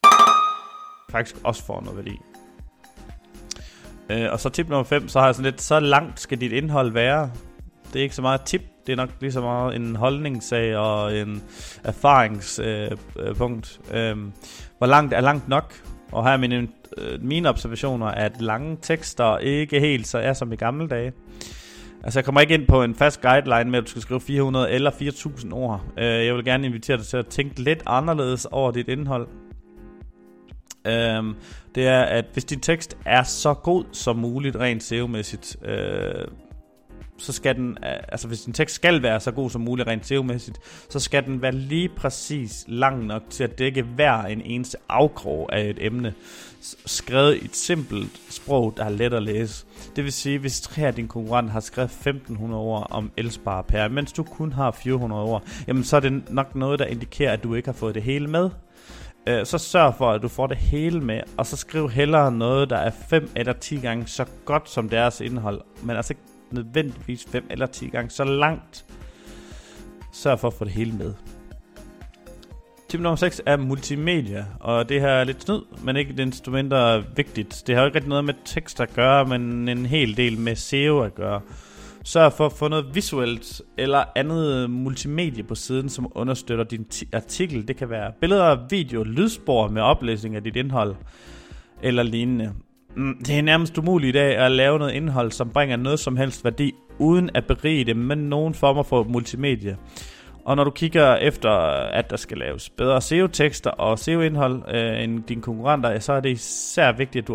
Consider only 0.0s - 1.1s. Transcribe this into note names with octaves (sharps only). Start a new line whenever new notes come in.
D6
D#6
D6
D#6